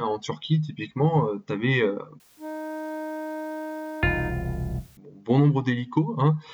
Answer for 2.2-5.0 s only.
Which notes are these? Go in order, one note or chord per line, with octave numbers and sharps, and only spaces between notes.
D#4
E1 C2 F4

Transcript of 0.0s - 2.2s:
En Turquie, typiquement, euh, tu avais euh,